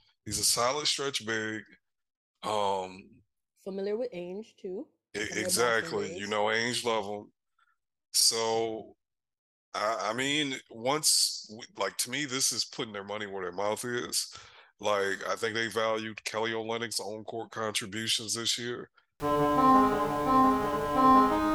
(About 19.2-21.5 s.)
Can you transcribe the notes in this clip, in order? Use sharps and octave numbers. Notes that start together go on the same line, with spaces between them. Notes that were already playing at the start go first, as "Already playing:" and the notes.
D3
D3
C4
G#3
D3
D3
C4
G#3
D3
D3
C4
G#3
D#4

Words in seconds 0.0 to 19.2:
He's a solid stretch big. Um, familiar with Ainge too. Exactly. You know, Ainge him. So, I, I mean, once like to me, this is putting their money where their mouth is. Like, I think they valued Kelly Olynyk's own court contributions this year